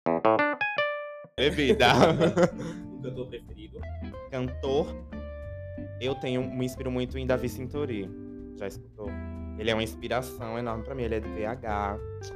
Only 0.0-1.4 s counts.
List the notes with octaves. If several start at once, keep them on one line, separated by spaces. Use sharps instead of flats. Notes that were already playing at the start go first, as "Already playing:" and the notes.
E2
A2
D4
G#5
D5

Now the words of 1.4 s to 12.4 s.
bebida. um cantor preferido. cantor, eu tenho, me inspiro muito em Davi Cintori. Já escutou? Ele é uma inspiração enorme pra mim. Ele é de BH.